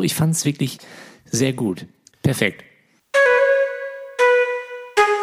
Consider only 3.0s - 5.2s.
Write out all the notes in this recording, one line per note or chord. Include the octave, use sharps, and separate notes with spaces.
C#5
B4
C#5
B4
G#4